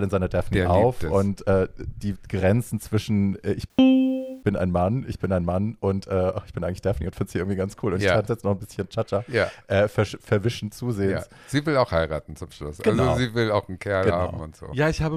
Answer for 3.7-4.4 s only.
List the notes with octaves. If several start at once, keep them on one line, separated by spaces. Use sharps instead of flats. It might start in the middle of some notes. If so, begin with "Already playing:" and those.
C4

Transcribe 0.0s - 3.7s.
in seiner Daphne auf es. und äh, die Grenzen zwischen äh, ich